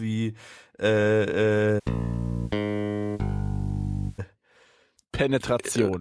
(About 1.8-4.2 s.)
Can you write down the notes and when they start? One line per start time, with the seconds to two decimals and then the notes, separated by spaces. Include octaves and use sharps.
1.87 A#1
2.52 G#2
3.20 G1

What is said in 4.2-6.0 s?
äh, Penetration.